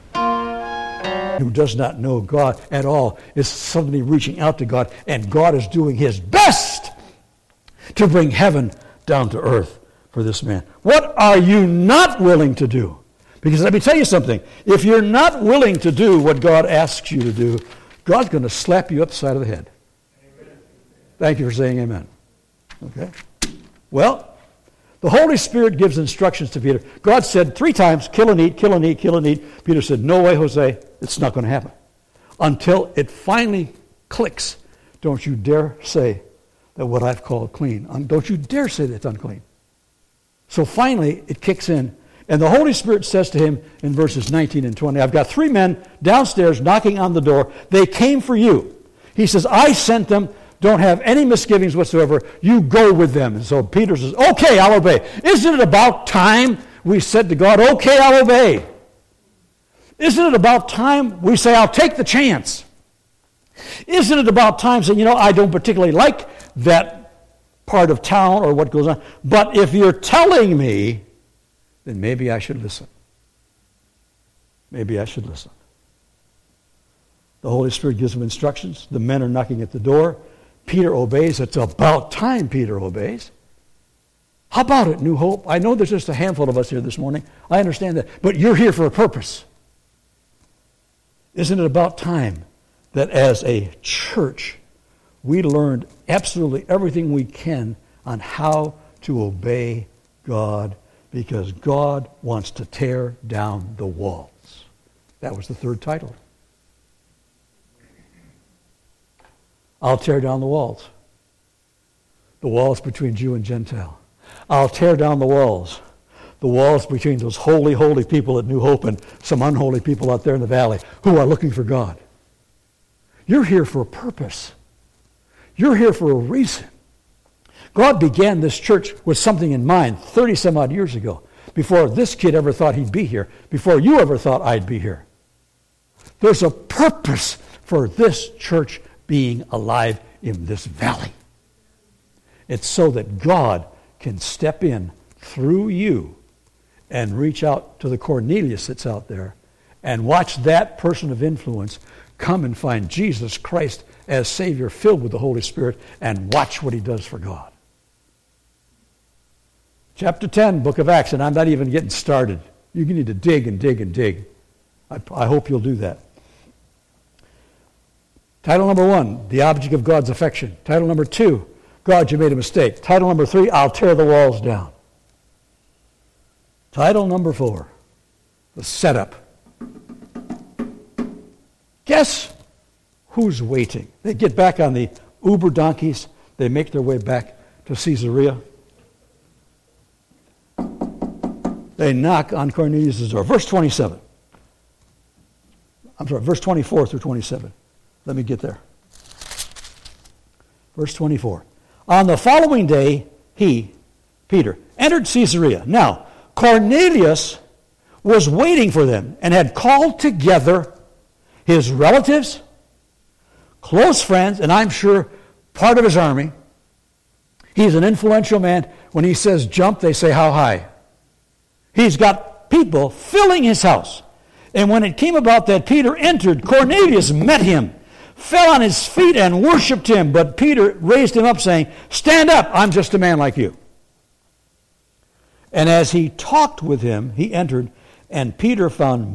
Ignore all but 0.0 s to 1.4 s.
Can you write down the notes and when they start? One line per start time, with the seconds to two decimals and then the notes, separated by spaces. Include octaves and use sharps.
0.15 A#3 F4
0.62 G#5
1.04 F#3 G3 A#5